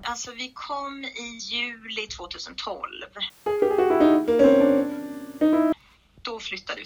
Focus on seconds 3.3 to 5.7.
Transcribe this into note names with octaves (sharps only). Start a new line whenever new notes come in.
G#4
G4
G#4
F#4
E4
D#4
A#3
C#4
C4
D4
D#4
E4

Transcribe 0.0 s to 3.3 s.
Alltså vi kom i juli 2012